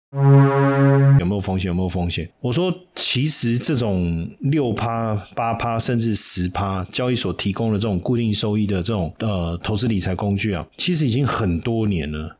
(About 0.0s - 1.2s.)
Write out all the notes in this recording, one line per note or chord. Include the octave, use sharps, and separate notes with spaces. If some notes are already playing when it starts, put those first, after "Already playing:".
C#3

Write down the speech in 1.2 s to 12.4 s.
有没有风险？有没有风险？我说其。其实这种六趴、八趴甚至十趴，交易所提供的这种固定收益的这种呃投资理财工具啊，其实已经很多年了。